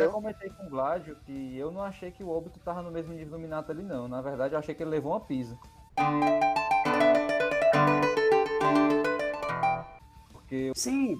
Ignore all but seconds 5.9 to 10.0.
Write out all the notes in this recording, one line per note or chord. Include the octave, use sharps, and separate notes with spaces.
D3 B3 D4 G5
G5
E5
G5
A5
G5
B2 G3 B3 D4 A4
D5
E5
D5
D5
B4
D5
E5
G2 D3 G3 B3 D5
B4
B4
A4
G4
A4
D3 A3 D4 G4
G4
A4
B4
D5
A5
D5
E2 B2
G5